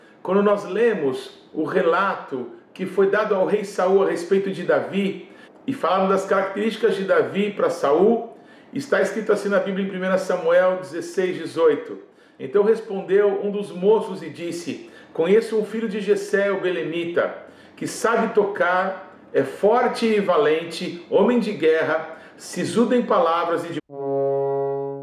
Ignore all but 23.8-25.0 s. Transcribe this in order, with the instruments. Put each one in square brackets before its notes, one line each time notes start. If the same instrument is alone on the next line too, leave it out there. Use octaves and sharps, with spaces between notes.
[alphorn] C#3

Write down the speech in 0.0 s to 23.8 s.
Quando nós lemos o relato que foi dado ao rei Saul a respeito de Davi, e falaram das características de Davi para Saul, está escrito assim na Bíblia em 1 Samuel 16, 18. Então respondeu um dos moços e disse: Conheço um filho de Jessé, o belemita, que sabe tocar, é forte e valente, homem de guerra, sisudo em palavras e de